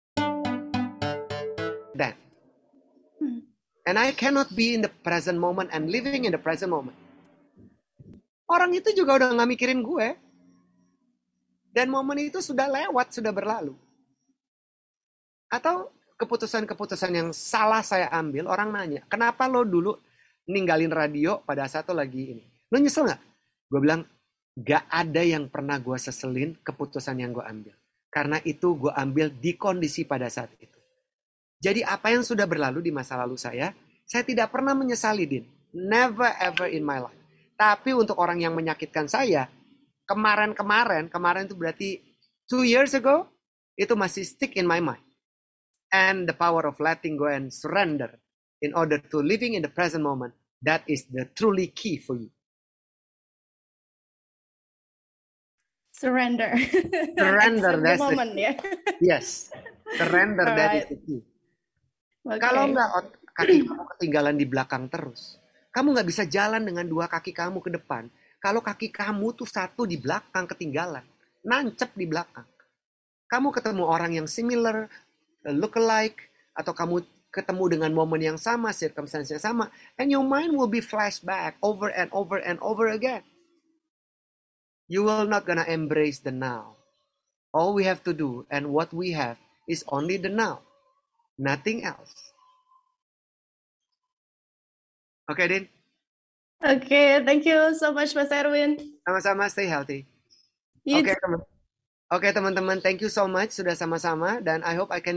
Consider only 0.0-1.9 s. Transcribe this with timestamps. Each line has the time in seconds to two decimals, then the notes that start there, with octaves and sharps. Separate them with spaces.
0.17 D4
0.45 B3
0.74 B3
1.02 D3
1.30 D3
1.58 E3